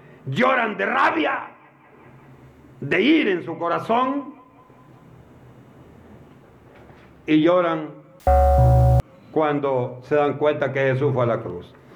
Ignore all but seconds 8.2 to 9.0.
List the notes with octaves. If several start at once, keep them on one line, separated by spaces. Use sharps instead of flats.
C#2 C#5 F#5
B2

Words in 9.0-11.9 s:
cuando se dan cuenta que Jesús fue a la cruz.